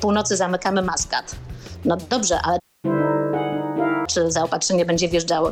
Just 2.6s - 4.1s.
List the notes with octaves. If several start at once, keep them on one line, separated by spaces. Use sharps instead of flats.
D3 G3 E4 B4 C5
D#4
G#4 F#5
D#4
D#4 E4 G4 A#4 F5